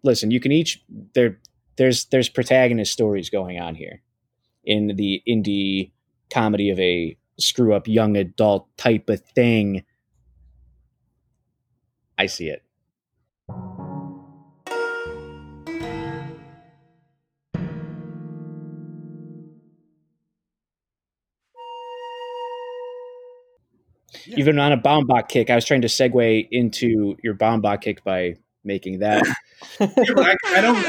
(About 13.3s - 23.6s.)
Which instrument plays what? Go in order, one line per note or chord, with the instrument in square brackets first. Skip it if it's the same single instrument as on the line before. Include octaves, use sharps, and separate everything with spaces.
[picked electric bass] G2 B2 F#3
D3 D#3 F#3 C#4
[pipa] F#4 A#4
[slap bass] D2
[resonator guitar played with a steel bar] E4
[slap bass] G1 [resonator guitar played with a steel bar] A2 A#3
[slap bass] C#3 E3
D#3 F3 A3 A#3
[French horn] B4 [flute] A#5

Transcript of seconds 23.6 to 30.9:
Yeah. even on a Baumbach kick, I was trying to segue into your Baumbach kick by making that Yeah, I, I don't.